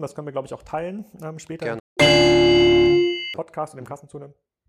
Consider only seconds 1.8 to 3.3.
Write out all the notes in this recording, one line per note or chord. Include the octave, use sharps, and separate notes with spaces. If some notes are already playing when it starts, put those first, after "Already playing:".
D1 D3 C#4 F4 C7 E7 F#7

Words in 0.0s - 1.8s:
Das können wir, glaube ich, auch teilen ähm, später Gerne.